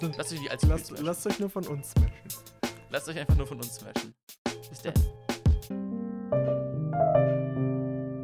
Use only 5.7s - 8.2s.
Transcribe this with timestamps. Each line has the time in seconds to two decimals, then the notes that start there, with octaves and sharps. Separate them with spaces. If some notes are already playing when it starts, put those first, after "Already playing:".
Already playing: G3 C4
5.91 A#3
6.32 C3 D5
6.48 D5
6.74 D#3
6.93 F5
7.00 E5
7.07 D#5
7.15 C3 D5
7.56 C3